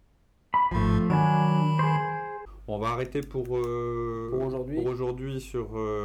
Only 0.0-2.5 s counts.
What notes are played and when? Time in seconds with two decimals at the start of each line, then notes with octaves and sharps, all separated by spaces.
0.54 B5
0.71 G#1 G#2 F3 A3
1.10 D#3 F#3 D4 G#5 B5
1.79 G#4 C5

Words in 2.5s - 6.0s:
On va arrêter pour, euh, Pour aujourd'hui. sur,